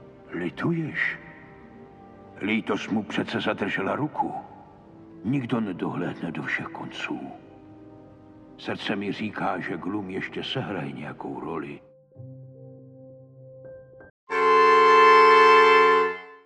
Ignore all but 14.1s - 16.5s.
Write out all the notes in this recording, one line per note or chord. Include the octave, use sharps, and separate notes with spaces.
F#2 G#4 A4 A5 C6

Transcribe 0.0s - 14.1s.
Lituješ? Lítos mu přece zadržela ruku. Nikdo nedohlédne do všech konců. Srdce mi říká, že Glum ještě sehraje nějakou roli.